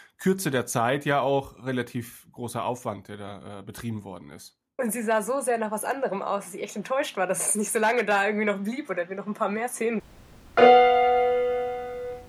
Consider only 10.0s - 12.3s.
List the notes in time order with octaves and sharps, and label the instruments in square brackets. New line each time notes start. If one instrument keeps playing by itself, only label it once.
[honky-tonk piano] B3 F5